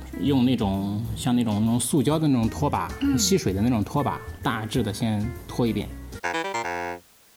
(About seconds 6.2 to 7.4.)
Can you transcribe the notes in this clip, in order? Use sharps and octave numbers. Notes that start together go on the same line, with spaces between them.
F2
E3
G3
A#2
F2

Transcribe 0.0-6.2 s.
用那种像那种那种塑胶的那种拖把，吸水的那种拖把，大致的先拖一遍。